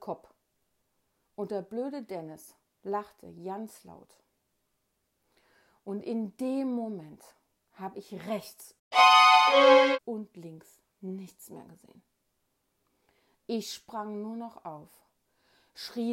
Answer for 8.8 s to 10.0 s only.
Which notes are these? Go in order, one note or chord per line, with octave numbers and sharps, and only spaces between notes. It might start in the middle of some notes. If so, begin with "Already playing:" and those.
F#5 A5 C6 D#6
C#4 C5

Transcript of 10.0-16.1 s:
und links nichts mehr gesehen. Ich sprang nur noch auf, schrie